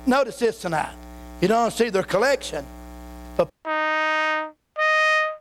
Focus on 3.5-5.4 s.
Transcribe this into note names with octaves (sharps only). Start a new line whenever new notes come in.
D#4
D#5